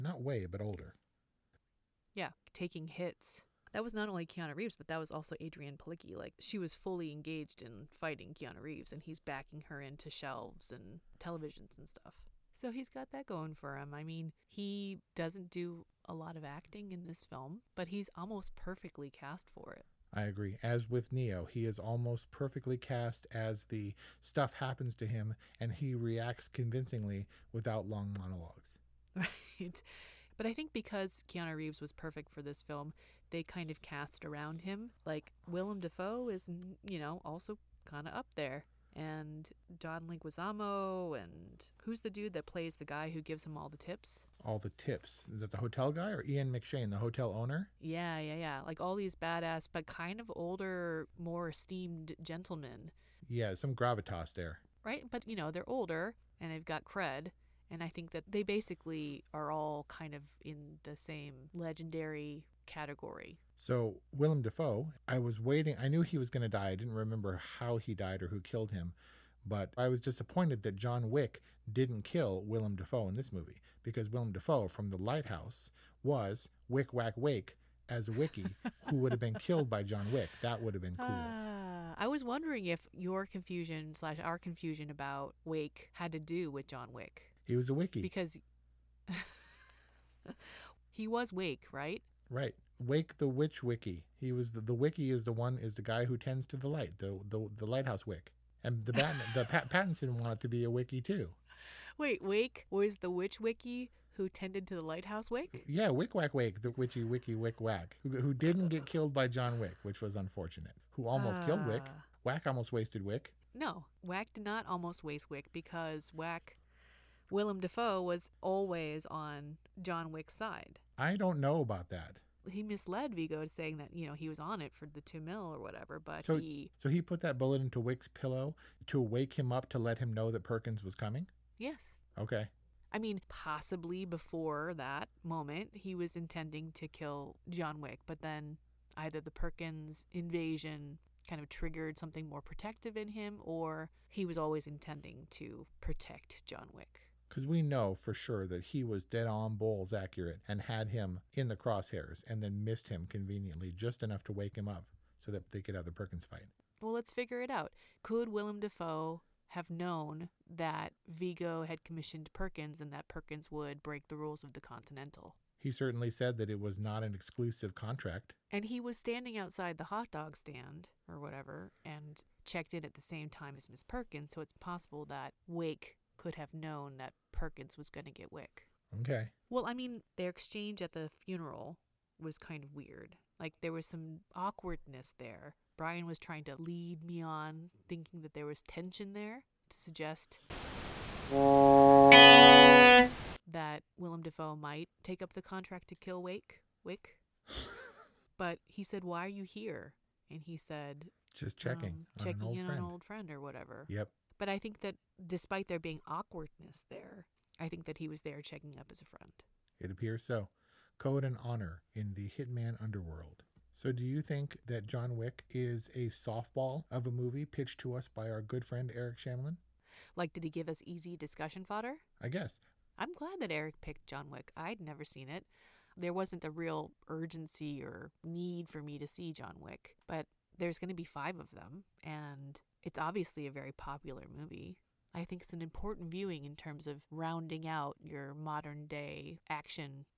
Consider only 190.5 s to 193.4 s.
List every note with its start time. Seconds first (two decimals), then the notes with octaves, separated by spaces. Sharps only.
191.32 C#3
192.13 B3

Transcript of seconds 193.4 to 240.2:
that Willem Dafoe might take up the contract to kill Wake. Wick. but he said, "Why are you here?" And he said, "Just checking, um, on checking an old in friend. on an old friend or whatever." Yep. But I think that despite there being awkwardness there, I think that he was there checking up as a friend. It appears so. Code and honor in the Hitman underworld. So, do you think that John Wick is a softball of a movie pitched to us by our good friend Eric Shamlin? Like, did he give us easy discussion fodder? I guess. I'm glad that Eric picked John Wick. I'd never seen it. There wasn't a real urgency or need for me to see John Wick, but there's going to be five of them, and it's obviously a very popular movie. I think it's an important viewing in terms of rounding out your modern day action